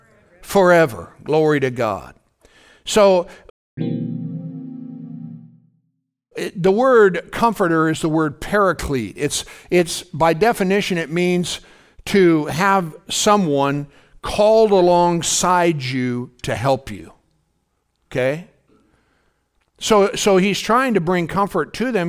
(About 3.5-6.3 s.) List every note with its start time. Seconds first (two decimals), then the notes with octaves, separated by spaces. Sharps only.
3.77 B2 D#3 E3 F#3 A#3 C4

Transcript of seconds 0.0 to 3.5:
Forever. Glory to God. So